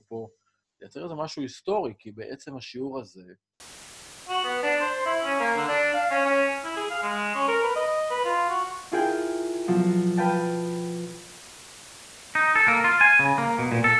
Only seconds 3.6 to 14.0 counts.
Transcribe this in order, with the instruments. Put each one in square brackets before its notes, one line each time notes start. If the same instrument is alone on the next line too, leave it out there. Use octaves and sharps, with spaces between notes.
[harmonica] F#4
B3
D4
C5
E4
C#4
A#3
D3
D4
F5
C#4
C#4
[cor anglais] E4
G#4
F5
G#3
C#4
A#4
B4
D#5
B4
F4
F#4
[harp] E4 F4 G#4 A#4 G5
B2 F3 F#3
B4 F5 G5 A5
[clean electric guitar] D#4
A4
A#3
F4
G#5
C#3
A#3
B2
A#2
A4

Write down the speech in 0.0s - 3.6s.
פה לייצר איזה משהו היסטורי, כי בעצם השיעור הזה,